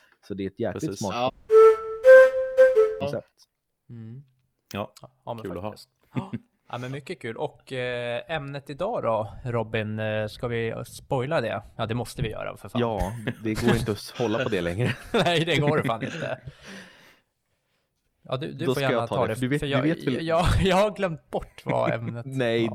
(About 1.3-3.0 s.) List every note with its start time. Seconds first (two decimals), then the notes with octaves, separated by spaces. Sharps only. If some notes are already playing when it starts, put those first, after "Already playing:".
1.51 A4
2.05 C5
2.58 C5
2.76 A4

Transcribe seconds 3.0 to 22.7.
koncept. Ja, Ja, men Kul att ha. Ja, men mycket kul. Och eh, ämnet idag då, Robin, eh, ska vi spoila det? Ja, det måste vi göra för fan. Ja, det går inte att hålla på det längre. Nej, det går fan inte. Ja, du, du Då får gärna ta ta det, du vet- för du jag, vet väl- jag, jag har glömt bort vad ämnet Nej, var.